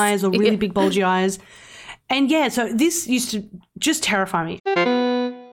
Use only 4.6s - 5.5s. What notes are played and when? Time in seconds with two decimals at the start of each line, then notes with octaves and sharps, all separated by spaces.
4.66 G4
4.76 F3
4.85 B3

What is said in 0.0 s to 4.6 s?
eyes or really big bulgy eyes. And yeah, so this used to just terrify me.